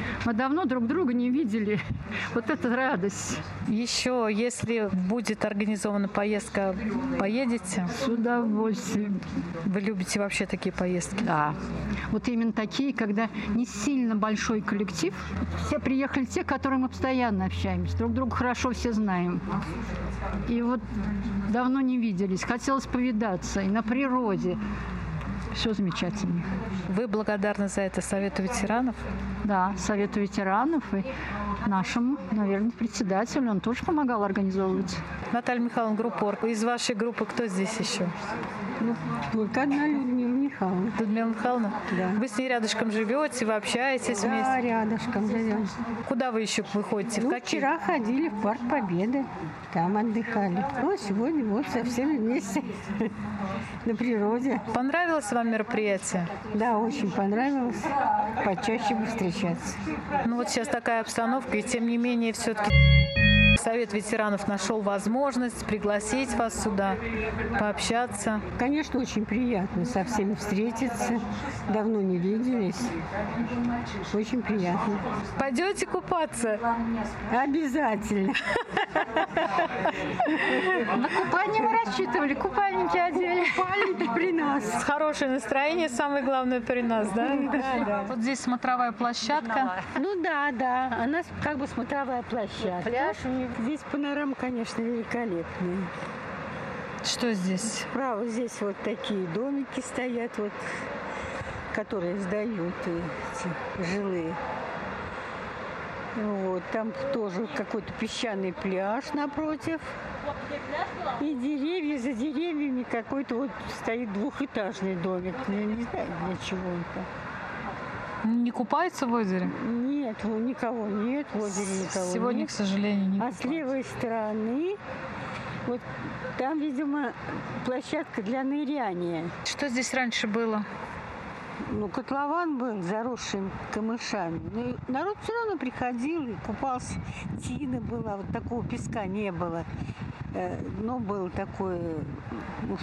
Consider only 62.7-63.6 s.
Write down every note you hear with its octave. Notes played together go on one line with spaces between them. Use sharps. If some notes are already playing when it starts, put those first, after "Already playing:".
Already playing: C#2 C#3 F3 C#5
A1 G#2 D#3 G#3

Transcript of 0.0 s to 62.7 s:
Мы давно друг друга не видели. Вот это радость. Еще, если будет организована поездка, поедете? С удовольствием. Вы любите вообще такие поездки? Да. Вот именно такие, когда не сильно большой коллектив. Все приехали те, которые мы постоянно общаемся. Друг друга хорошо все знаем. И вот давно не виделись. Хотелось повидаться и на природе. Все замечательно. Вы благодарны за это Совету ветеранов? Да, Совету ветеранов и нашему, наверное, председателю. Он тоже помогал организовывать. Наталья Михайловна, группа Орг. Из вашей группы кто здесь еще? Ну, только одна Людмила Михайловна. Людмила Михайловна? Да. Вы с ней рядышком живете, вы общаетесь Да, вместе? рядышком живем. Куда вы еще выходите? Ну, в какие? вчера ходили в Парк Победы, там отдыхали. Ну, а сегодня вот со всеми вместе на природе. Понравилось вам мероприятие? Да, очень понравилось. Почаще бы встречаться. Ну вот сейчас такая обстановка, и тем не менее все-таки